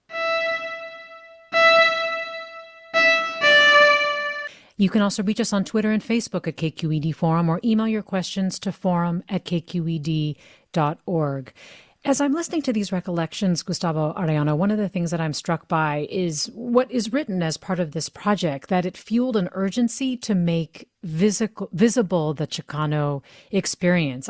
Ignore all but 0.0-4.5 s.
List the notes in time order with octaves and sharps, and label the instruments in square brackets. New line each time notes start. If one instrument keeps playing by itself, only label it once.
[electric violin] E5
E5
E5
D5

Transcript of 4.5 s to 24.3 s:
You can also reach us on Twitter and Facebook at KQED Forum or email your questions to forum at kqed.org. As I'm listening to these recollections, Gustavo Arellano, one of the things that I'm struck by is what is written as part of this project, that it fueled an urgency to make visible, visible the Chicano experience.